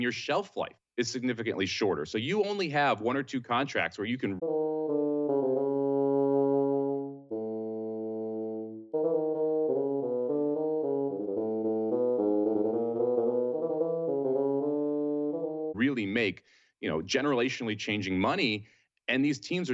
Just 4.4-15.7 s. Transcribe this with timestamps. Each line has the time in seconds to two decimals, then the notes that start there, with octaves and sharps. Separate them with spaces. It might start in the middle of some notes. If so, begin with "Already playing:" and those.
4.42 E3
4.47 D#3
4.88 D3
5.28 C#3
5.42 C3
5.56 C#3
7.31 A2
8.93 D#3
9.03 E3
9.13 D#3
9.34 D#3
9.68 C3
9.75 C#3
10.02 B2
10.28 D3
10.55 D#3
10.83 C#3
11.10 G2
11.18 G#2
11.27 G2
11.36 A2
11.64 A2
11.91 B2
12.18 G#2
12.45 A2
12.55 G#2
12.63 A2
12.72 A#2
12.94 A#2
12.99 B2
13.17 A#2
13.26 B2
13.53 D#3
13.61 E3
13.69 D#3
13.80 E3
14.07 C#3
14.24 C3
14.34 C#3
14.61 D3
15.32 E3
15.42 D#3